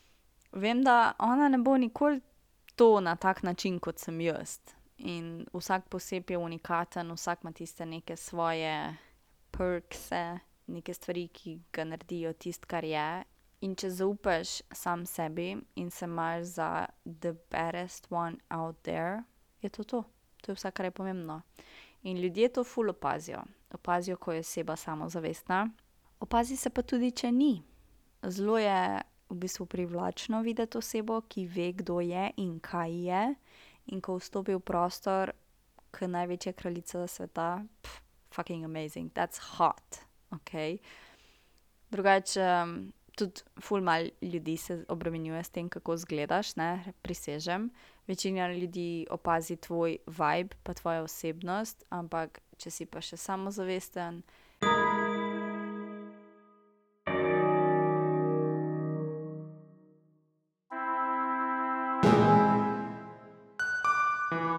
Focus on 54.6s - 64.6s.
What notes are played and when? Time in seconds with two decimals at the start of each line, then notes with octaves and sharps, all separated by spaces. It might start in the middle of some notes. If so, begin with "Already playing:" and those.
54.63 G#3 E4 A#4 A#5 D#6
57.07 D#3 F#3 C#4 D#4 D5
60.71 C4 E4
62.03 A#2 E3 G#3 G#4
63.59 F#6
63.85 D6
64.31 E3